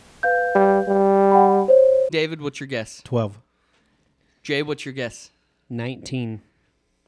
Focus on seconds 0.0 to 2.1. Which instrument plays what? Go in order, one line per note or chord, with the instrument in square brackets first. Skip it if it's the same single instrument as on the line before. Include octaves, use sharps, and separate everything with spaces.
[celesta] B4 F5 G6
[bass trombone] G3
G3
[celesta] F#5 G5 B5
C5 C#5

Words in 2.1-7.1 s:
David, what's your guess? Twelve. Jay, what's your guess? Nineteen.